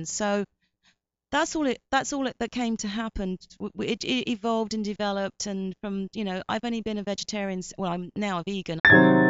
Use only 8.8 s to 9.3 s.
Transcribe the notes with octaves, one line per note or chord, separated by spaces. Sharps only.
A6
C3 D#3 F#3 C4 G#6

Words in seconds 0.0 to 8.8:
So that's all it. That's all it, that came to happen. It, it evolved and developed, and from you know, I've only been a vegetarian. Well, I'm now a vegan.